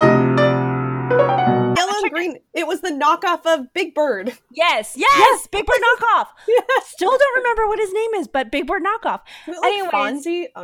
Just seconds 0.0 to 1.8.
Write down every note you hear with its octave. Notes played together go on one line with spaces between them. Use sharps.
D2 C3 F3 D#5
D5
B4
C#5
G5
F#5
C2 B2 F#3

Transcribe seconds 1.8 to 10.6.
yellow and green it was the knockoff of big bird yes yes, yes. big bird knockoff yes. still don't remember what his name is but big bird knockoff like Anyways, Fonzie oh